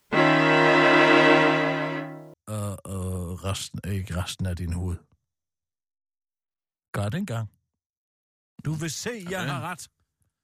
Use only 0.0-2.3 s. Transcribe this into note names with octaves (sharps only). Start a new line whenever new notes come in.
D#3 C#4 F4 E5 B5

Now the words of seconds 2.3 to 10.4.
øh, øh, resten, ikke resten af din hud. Gør det en gang. Du vil se, jeg har ret.